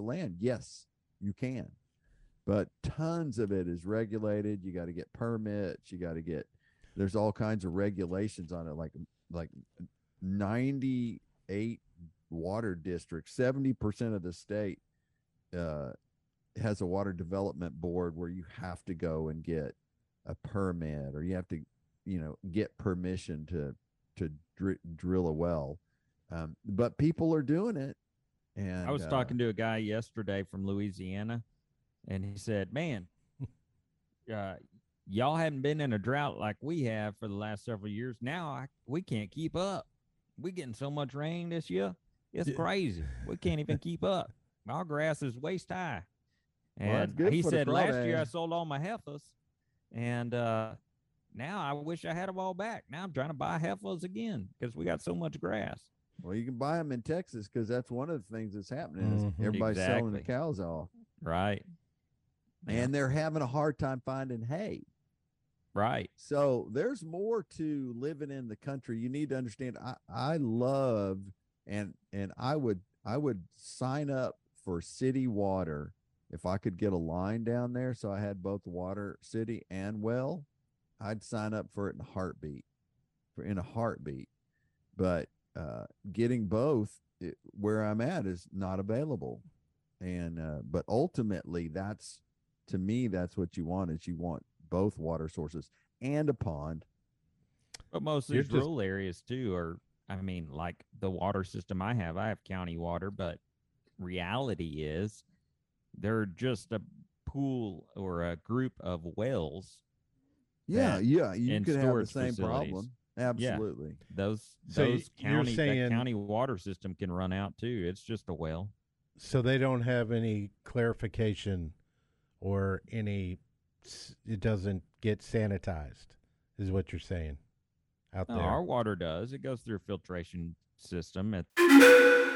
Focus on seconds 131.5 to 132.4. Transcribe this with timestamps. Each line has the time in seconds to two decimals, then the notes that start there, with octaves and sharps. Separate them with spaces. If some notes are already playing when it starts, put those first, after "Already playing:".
131.58 F4
131.69 C#4
131.80 B4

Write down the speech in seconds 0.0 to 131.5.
of land, yes, you can. But tons of it is regulated. You got to get permits. You got to get. There's all kinds of regulations on it, like like 98 water districts. 70 percent of the state uh, has a water development board where you have to go and get a permit, or you have to, you know, get permission to to dr- drill a well. Um, but people are doing it. And I was uh, talking to a guy yesterday from Louisiana, and he said, "Man, uh, y'all haven't been in a drought like we have for the last several years. Now I, we can't keep up. We getting so much rain this year. It's crazy. We can't even keep up. Our grass is waist high." And good he said, "Last year I sold all my heifers, and uh, now I wish I had them all back. Now I'm trying to buy heifers again because we got so much grass." Well, you can buy them in Texas because that's one of the things that's happening. Is Mhm. everybody's selling the cows off, Right. and they're having a hard time finding hay. Right. So there's more to living in the country. You need to understand. I I love and and I would I would sign up for city water if I could get a line down there. So I had both water, city, and well. I'd sign up for it in a heartbeat, for in a heartbeat. But uh, getting both it, where I'm at is not available, and uh, but ultimately that's to me that's what you want is you want both water sources and a pond. But most of these just- rural areas too are, I mean, like the water system I have, I have county water, but reality is they're just a pool or a group of wells. Yeah, that- yeah, you and could have the same facilities. problem. Absolutely. Those So those you're county saying- that county water system can run out too. It's just a well. So they don't have any clarification or any. It doesn't get sanitized, is what you're saying out No, there. our water does. It goes through filtration system at